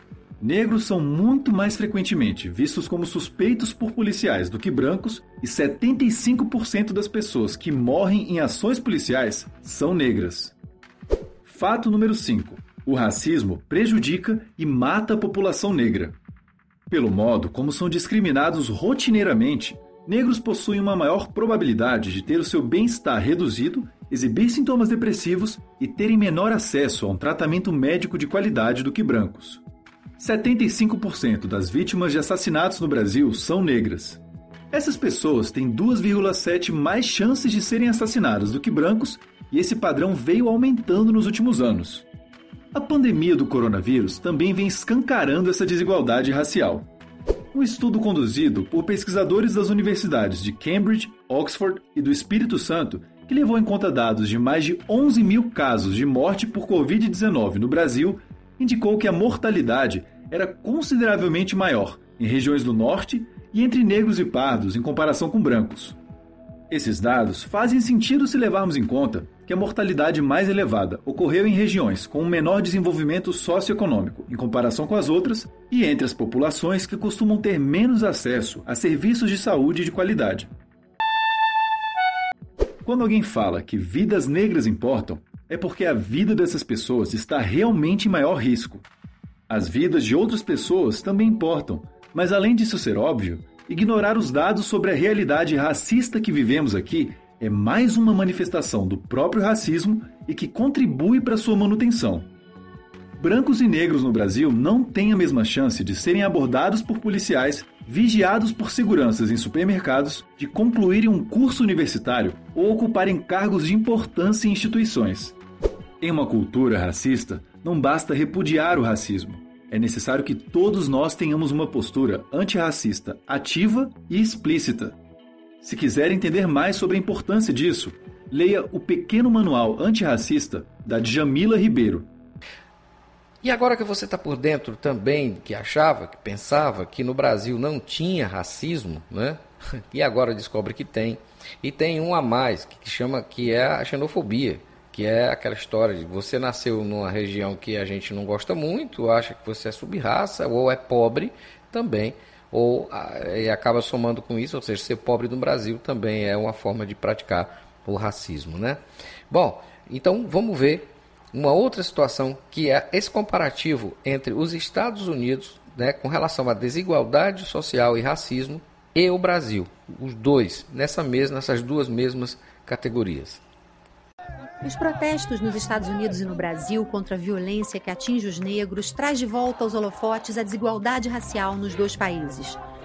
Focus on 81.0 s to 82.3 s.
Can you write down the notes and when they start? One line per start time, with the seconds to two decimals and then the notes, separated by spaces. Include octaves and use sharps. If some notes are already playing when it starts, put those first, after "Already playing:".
Already playing: A5
81.79 A5
81.96 F#5
82.13 F#5